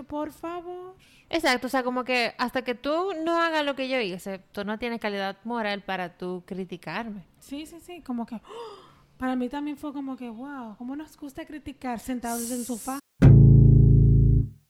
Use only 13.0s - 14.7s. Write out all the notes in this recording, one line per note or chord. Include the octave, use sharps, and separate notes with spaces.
A1 C#3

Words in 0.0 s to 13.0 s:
Por favor. Exacto, o sea, como que hasta que tú no hagas lo que yo hice, tú no tienes calidad moral para tú criticarme. Sí, sí, sí, como que ¡oh! para mí también fue como que wow, cómo nos gusta criticar sentados en el sofá.